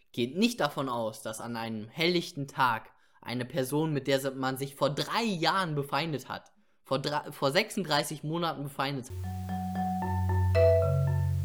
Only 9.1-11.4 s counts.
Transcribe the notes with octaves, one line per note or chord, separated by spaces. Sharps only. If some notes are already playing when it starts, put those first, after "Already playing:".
Already playing: F#2
F#3
F#3
F#3
F#2
F#2
F#2 B4 E5
C#3
F#2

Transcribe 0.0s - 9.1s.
geht nicht davon aus, dass an einem helllichten Tag eine Person, mit der man sich vor drei Jahren befeindet hat, vor, drei, vor 36 Monaten befeindet